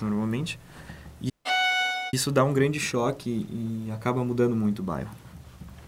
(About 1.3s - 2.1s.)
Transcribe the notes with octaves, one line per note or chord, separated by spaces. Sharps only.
F#5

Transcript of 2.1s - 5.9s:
isso dá um grande choque e acaba mudando muito o bairro.